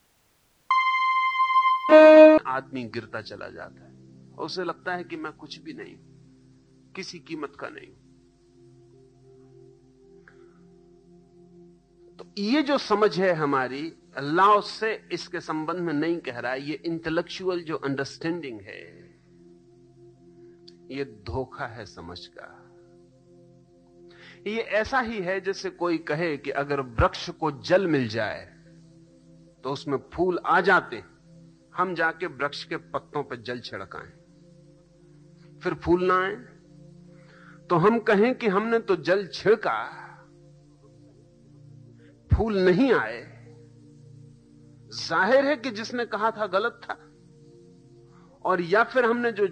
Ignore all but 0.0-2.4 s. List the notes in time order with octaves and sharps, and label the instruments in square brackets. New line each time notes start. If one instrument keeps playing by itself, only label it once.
[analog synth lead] C6
[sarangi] D#4